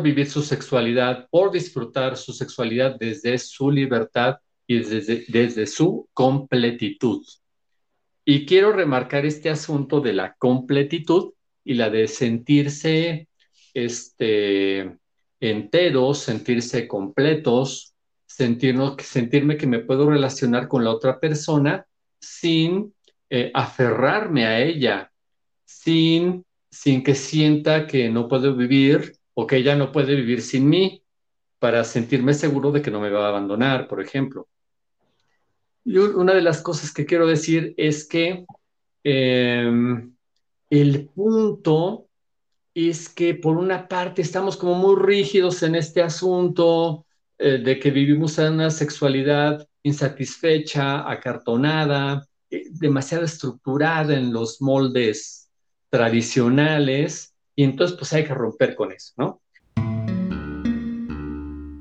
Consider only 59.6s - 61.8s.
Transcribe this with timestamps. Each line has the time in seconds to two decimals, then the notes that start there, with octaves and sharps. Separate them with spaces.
59.77 A2
60.08 F#3
60.30 D2
60.65 A#3
61.09 D2